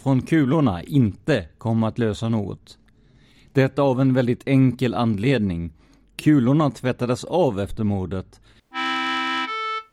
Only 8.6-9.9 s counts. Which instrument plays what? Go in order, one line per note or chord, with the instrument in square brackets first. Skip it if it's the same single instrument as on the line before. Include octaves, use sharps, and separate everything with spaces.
[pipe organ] C4 E4
A4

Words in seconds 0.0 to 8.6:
från kulorna inte kommer att lösa något. Detta av en väldigt enkel anledning. Kulorna tvättades av efter mordet